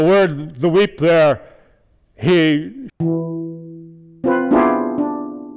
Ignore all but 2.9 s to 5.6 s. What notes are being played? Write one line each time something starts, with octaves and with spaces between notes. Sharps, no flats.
E3
C4 F4 B4
B3 D4 E4 F4 G4 G#4
D4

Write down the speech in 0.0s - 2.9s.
word, the weep there, he